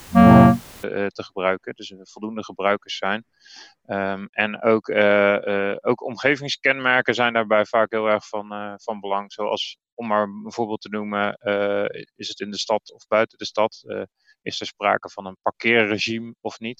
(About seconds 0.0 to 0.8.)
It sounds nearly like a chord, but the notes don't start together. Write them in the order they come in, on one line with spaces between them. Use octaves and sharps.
F2 F#3 A#3 C3 A2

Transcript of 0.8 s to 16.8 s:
te gebruiken. Dus er voldoende gebruikers zijn. Um, en ook, ook omgevingskenmerken zijn daarbij vaak heel erg van, van belang. Zoals, om maar een voorbeeld te noemen, is het in de stad of buiten de stad? is er sprake van een parkeerregime of niet?